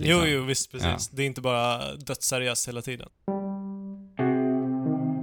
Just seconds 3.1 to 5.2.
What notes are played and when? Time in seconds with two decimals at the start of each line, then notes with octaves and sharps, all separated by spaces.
3.28 G3
4.19 C3 F#4 G#4
4.86 D#3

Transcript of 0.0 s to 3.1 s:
liksom. Jo, jo, visst, precis. Det är inte bara dödsseriöst hela tiden.